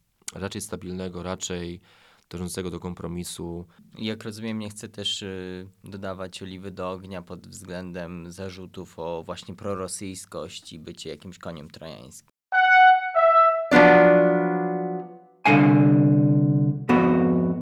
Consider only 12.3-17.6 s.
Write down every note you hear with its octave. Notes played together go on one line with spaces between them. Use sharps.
F#5
E5
F3 F#3 B3 D4 D5
C2 D3 G#3 F5 G#5
F2 G#2 B3 F#4